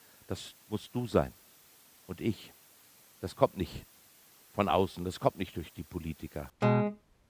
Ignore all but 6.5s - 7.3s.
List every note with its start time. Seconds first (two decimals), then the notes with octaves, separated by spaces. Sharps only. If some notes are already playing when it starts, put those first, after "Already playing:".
6.62 B2 G#3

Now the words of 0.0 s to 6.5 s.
Das musst du sein. Und ich. Das kommt nicht von außen. Das kommt nicht durch die Politiker.